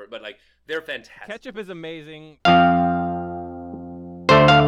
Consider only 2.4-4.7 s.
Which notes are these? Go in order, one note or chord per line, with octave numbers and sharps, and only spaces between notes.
F2 F3 C4 F5
D2 D3 A3 C5
F5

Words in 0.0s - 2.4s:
But like they're fantastic. Ketchup is amazing.